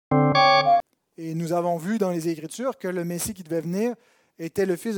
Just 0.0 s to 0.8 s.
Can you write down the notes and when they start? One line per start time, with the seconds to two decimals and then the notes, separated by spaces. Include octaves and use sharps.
0.12 D3 C4
0.35 C#5 G5 C#6 D6
0.65 F5